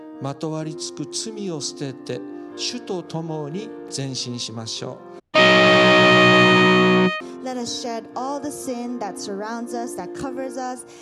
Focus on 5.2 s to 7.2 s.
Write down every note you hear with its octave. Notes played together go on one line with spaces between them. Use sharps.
F#3 D#4 D#5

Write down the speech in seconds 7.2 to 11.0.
う Let us shed all the sin that surrounds us, that covers us,